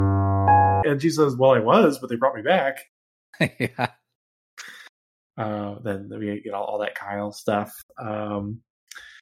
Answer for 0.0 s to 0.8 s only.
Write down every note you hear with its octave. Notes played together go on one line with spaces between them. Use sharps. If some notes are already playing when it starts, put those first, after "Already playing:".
Already playing: G2
G#5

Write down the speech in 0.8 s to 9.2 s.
and she says, "Well, I was, but they brought me back." yeah. Uh, then we get all, all that Kyle stuff, um,